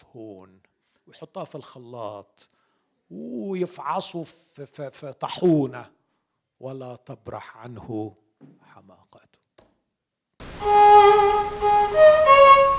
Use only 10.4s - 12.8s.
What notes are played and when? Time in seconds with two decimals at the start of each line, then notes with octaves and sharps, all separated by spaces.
10.64 G#4
11.62 G#4
11.94 D#5
12.27 C#5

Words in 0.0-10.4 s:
هون ويحطها في الخلاط ويفعصه في, في, في طاحونة. ولا تبرح عنه حماقته.